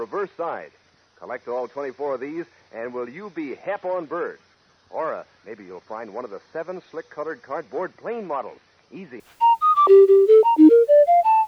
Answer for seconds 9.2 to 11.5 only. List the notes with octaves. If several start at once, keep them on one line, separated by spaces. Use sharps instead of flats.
A#5
D#6
D6
G4
G4
A4
A#5
D#4
A#4
D5
F5
A5